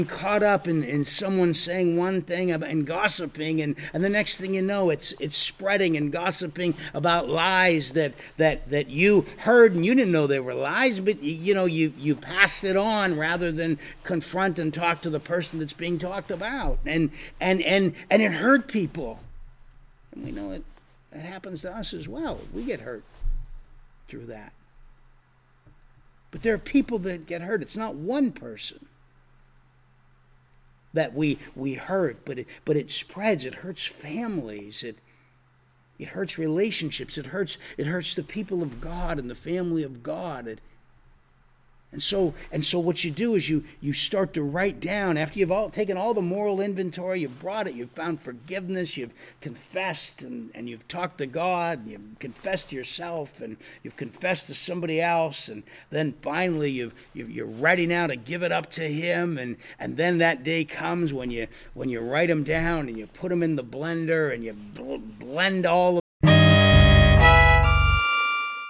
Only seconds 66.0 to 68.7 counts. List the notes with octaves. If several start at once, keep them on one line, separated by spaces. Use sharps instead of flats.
G2 D#3 D#5 G#6
F#1 C#2
B4 E5 G#5
D6 F6